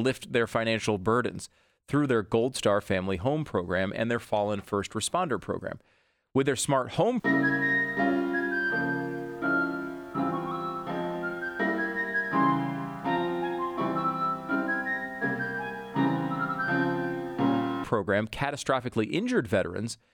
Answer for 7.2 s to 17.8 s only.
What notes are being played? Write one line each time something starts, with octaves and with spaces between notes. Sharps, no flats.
C#3 G3 A#3 E4 A#6
G#6
A#6
G3 C#4 F4
G#6
G6
C#3 F3 A#3
F3 G#3 C#4 E4 F6
E3 G3 C4 F4 E6
C#6
C#6
E6
F3 G#3 C4
F6
G6
G3 A#3 E4 A#6
G#6
A#6
G#6
C#3 E3 G3 C6
F3 C4 F4 A#5
G#5
C6
E3 G3 C4 E4 C#6
E6
E6
G3 C4 E4 F6
G#6
A#6
C3 G3 A#3 G#6
G6
G#5
C#3 E3 G3 C4 A#5
E6
F6
E6
G6
C#3 F3 C4
A#2 G3 C#4 A#5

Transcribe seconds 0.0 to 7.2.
lift their financial burdens through their Gold Star Family Home Program and their Fallen First Responder Program. With their Smart Home